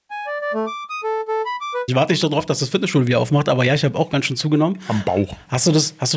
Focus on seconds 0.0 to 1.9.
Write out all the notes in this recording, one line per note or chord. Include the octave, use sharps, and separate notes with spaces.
G#5
D5
D5
A3
D6
D#6
A4
A4
B5
D6
B4